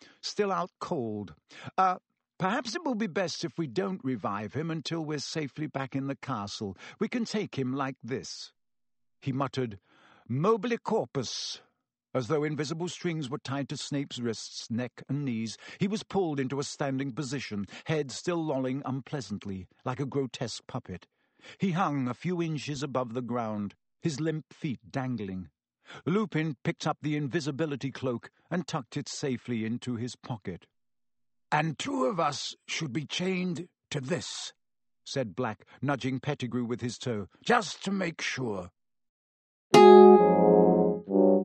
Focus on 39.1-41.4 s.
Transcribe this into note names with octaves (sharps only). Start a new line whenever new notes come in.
G#3 F#4 G#4
F2 G#2 F#3
G2 F#3